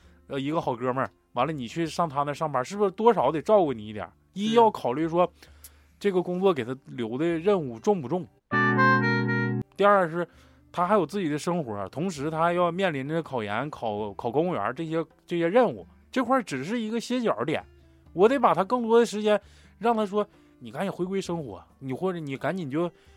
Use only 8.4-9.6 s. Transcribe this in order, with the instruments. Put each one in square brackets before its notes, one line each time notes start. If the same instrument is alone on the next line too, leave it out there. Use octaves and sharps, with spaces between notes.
[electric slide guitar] B2 G#3 C#4 F#4 A4 [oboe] D5
[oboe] C5
A#4
A#4